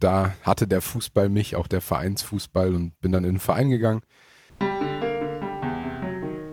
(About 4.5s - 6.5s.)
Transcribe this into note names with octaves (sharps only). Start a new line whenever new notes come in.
G3
D3
A#3
D3
G3
E2
C3
F#3
D#3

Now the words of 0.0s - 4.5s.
da hatte der Fußball mich, auch der Vereinsfußball und bin dann in den Verein gegangen.